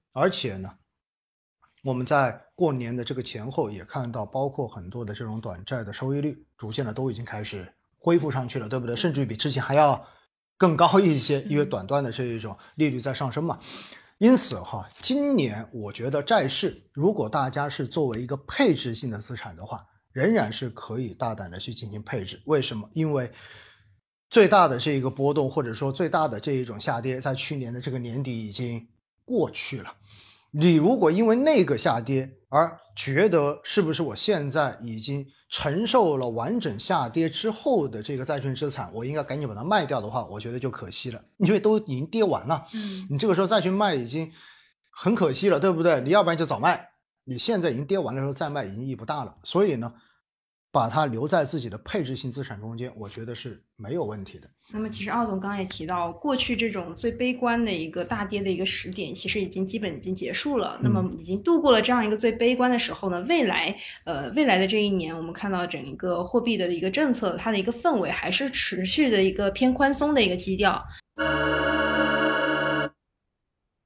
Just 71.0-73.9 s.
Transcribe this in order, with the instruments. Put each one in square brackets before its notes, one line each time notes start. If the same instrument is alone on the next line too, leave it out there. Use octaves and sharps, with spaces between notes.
[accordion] D2 A3 D#4 C#5 F6 F#6